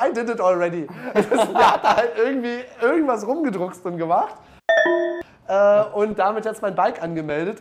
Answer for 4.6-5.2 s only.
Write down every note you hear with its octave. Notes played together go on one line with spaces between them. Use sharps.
E5
D#5
F4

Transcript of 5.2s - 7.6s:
Äh, und damit jetzt mein Bike angemeldet.